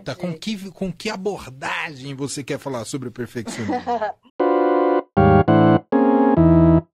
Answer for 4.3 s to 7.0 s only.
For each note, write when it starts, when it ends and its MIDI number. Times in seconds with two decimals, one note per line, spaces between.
4.40 4.99 62
4.40 4.99 65
4.40 4.99 66
4.40 4.99 71
4.40 4.99 72
5.17 5.41 39
5.17 5.41 44
5.17 5.41 55
5.17 5.41 67
5.17 5.41 73
5.17 5.41 77
5.48 5.77 45
5.48 5.77 52
5.48 5.77 62
5.48 5.77 64
5.48 5.77 72
5.48 5.77 78
5.92 6.34 58
5.92 6.34 60
5.92 6.34 61
5.92 6.34 68
6.37 6.78 40
6.37 6.78 52
6.37 6.78 63
6.37 6.78 64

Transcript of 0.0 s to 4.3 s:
conta, com que, com que abordagem você quer falar sobre o perfeccionismo?